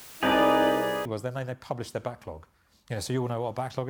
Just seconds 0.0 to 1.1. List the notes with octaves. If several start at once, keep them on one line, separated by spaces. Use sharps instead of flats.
C2 D#4 G4 G#4 B4 D5 D#5 A#5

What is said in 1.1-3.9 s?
was then they, they published their backlog. You know, so you all know what a backlog